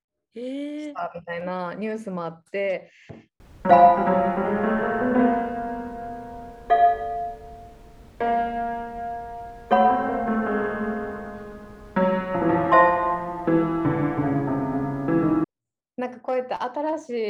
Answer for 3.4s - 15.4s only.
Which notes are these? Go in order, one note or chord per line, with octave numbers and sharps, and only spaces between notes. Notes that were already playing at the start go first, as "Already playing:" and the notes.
F#3
F3 C5 F5 G#5 B5
G3
F#3
G3
G#3
A3
A#3
B3
B3
A#3
A4 D5 F5
A#3
A3 A4 C#5 F#5 B5
C4
A#3
A3
G#3
F#3
F3
E3
F3
C5 E5 A5 C6
E3
D3
D3
C#3
C3
C#3
E3
D#3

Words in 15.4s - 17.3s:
なんかこうやって新し